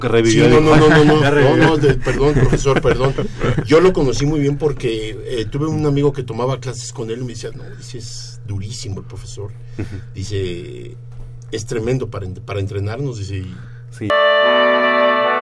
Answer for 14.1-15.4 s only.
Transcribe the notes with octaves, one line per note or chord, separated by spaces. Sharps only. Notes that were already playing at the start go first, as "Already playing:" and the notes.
Already playing: A3 D5
B2
A3
B2